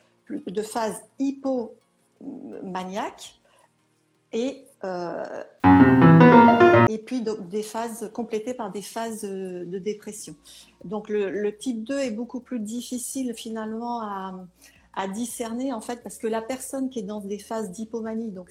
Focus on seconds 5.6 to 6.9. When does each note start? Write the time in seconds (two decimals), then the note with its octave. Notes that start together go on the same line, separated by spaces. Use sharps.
5.64 F#2
5.80 C3
6.01 E3
6.20 B3
6.32 A#3
6.48 F5
6.60 F4
6.73 A#2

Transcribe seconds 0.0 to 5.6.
de phases hypomaniaques. Et, euh,